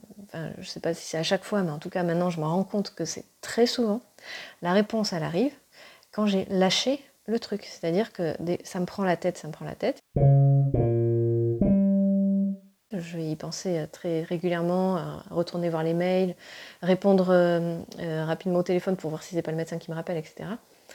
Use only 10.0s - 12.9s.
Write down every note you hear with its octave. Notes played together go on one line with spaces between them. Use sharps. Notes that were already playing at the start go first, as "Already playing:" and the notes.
C#3
A#2
G3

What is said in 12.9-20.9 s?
Je vais y penser euh, très régulièrement, retourner voir les mails, répondre rapidement au téléphone pour voir si c'est pas le médecin qui me rappelle, etc.